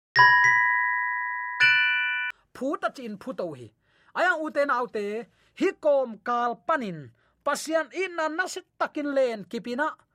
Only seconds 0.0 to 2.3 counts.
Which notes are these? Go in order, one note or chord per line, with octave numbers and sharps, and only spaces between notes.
B5 G#6 A#6
B6
F#6 A6 D7 E7 F#7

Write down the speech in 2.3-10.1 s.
phu ta chin phu to hi. Aya u te nau te hi kom kal panin. Pasian in na nasit takin len kipina.